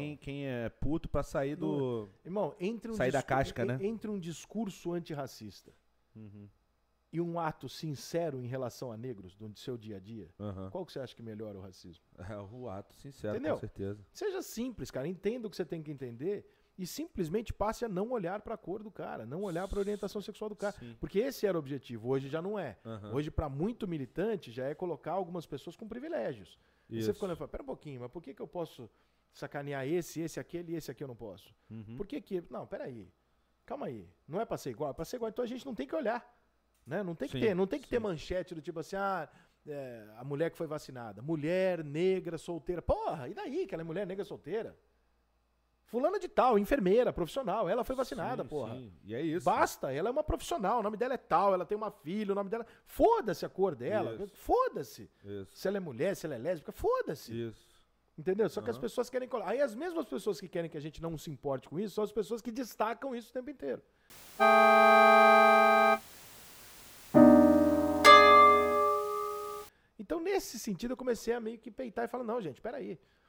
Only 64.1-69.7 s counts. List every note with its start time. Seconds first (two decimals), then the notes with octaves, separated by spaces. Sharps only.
64.40 A3 G#4 G5
67.14 E2 D4 D#4
68.05 G#4 D5